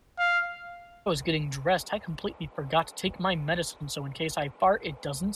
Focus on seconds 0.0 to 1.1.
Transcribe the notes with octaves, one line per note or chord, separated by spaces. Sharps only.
F5